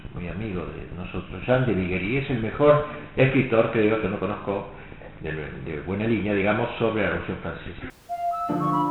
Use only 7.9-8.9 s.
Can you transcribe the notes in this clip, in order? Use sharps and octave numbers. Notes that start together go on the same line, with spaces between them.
F5
E6
D3 F3 D4
C#6
B5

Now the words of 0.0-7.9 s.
muy amigo de nosotros, Jean de Viguerie, es el mejor escritor, creo que no conozco, de, buena línea, digamos, sobre la Revolución Francesa.